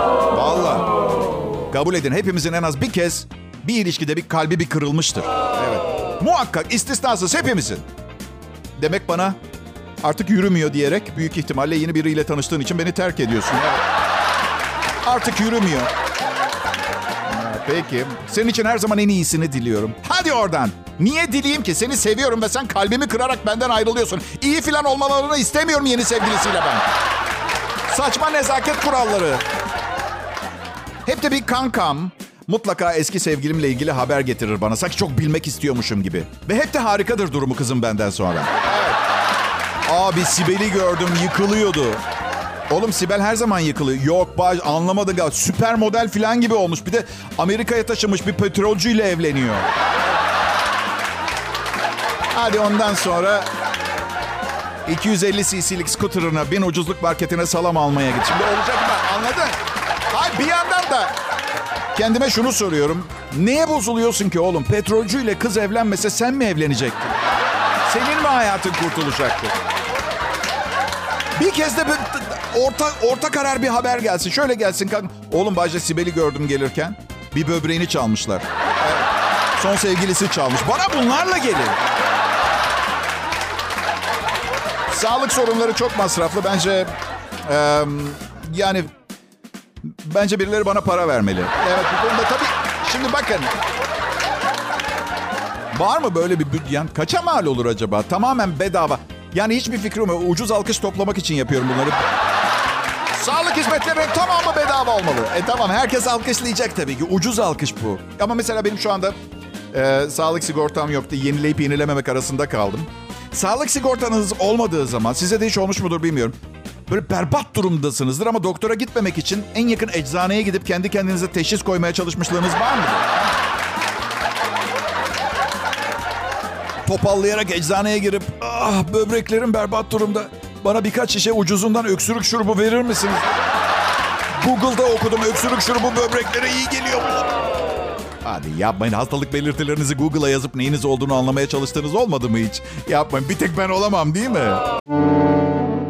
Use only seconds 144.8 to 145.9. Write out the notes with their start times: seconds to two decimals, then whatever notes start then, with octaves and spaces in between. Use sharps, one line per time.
144.88 F#2 D3 D4
145.56 B3
145.65 A3
145.73 B3